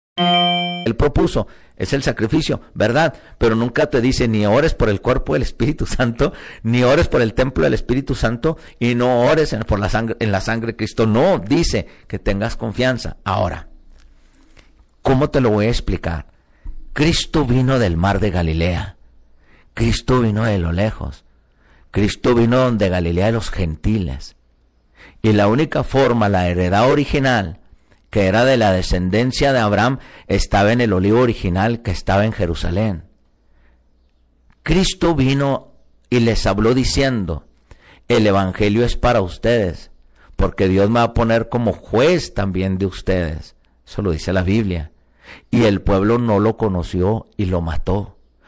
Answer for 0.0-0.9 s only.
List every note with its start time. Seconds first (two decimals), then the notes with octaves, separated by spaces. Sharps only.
0.18 F3 G7
0.34 D7